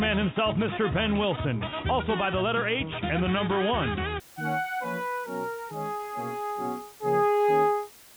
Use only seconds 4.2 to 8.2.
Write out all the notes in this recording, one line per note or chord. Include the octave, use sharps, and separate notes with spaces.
D#3 A#3 C#4 F#5
F3 A#3 C#4 B4
B2 F#3 C#4 A#4
D#3 G#3 C#4 G#4
B2 A#3 C#4
B2 F#3 C#4
C#3 F3 A#3 C#4 G#4
D#3 A#3 C#4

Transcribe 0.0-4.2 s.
man himself, Mr. Ben Wilson. Also by the letter H and the number one.